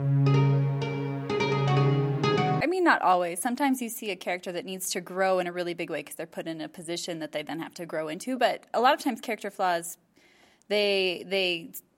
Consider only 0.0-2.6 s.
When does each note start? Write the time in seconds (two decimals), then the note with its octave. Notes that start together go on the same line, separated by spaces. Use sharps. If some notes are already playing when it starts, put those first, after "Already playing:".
Already playing: C#3
0.26 G#4
0.34 A#4
0.82 A#4
1.30 G#4
1.40 A#4
1.52 G#4
1.68 F#4
1.76 D#3 G#4
2.08 C3
2.23 G#4
2.37 F#4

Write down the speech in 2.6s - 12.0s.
I mean, not always. Sometimes you see a character that needs to grow in a really big way because they're put in a position that they then have to grow into. But a lot of times, character flaws, they, they,